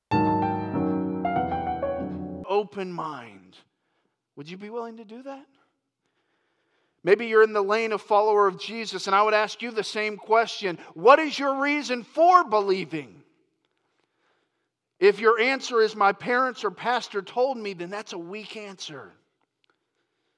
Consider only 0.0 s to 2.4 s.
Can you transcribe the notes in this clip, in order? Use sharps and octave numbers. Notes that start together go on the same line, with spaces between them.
G#2 D#3 F#3 A5
A5
G5
F#2 D#3 F#3
F5
E2 C3 E3 F#5
G5
F#5
C#5
F2 D3 F#3